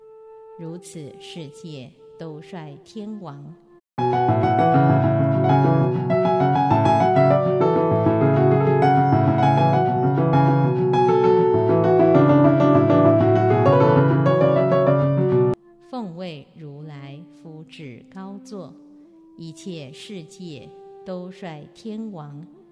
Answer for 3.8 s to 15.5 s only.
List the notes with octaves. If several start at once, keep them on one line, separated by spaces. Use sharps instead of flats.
B2 G#5
B2 F#5
A2
A2 F#5
E3 F#5
C#3
A2
A2
C#3
F#3
F#5
C#3 G#5
E3
B2
F#3
F#3 E5
F#3 G#5
C#3 F#5
C#3 G#5
A2 A5
A2 G#5
F#3 F#5
C#3 E5
F#3 D5
F#3
E3 A4
E3
A2
A2
C#3 G#4
C#3 F#4
F#3 G#4
A4
F#3 G#4
C#3 F#5
C#3
A2
A2
F#5
C#3 G#5
E3 G#5
F#3 F#5
B2
C#3
E3
C#3 G#5
E3
B2
F#3
B2 G#5
F#3 A4
F#3 A4
F#3
A2
E3
E3 F#4
E3 E4
C#3 D4
C#3 D4
C#3 E4
F#3 D4
A2 E4
E3 D4
A2 E4
A2 F#4
F#3 F#4
B2 G#4
C#3 C#5
B4
E3 A4
B4
C#3
E3
F#3 C#5
C#3 D5
F#3 E5
F#3 C#5
C#3 D5
C#3
F#3
B2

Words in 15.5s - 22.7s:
奉为如来夫至高座；一切世界都率天王。